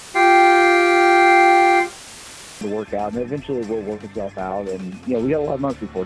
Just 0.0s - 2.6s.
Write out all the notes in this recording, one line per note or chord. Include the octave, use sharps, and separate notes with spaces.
F4 G4 F5 G5